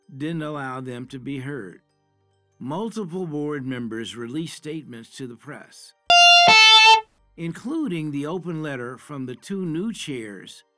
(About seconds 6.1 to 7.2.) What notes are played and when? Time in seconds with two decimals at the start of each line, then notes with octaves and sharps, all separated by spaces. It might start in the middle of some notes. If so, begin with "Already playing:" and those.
Already playing: F5
6.48 A4